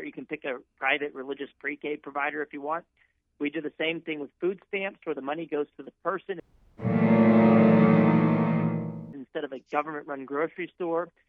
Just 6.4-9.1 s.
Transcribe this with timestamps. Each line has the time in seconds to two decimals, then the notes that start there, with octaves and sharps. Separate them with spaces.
6.81 A#2 D#3 E3 F#3 A3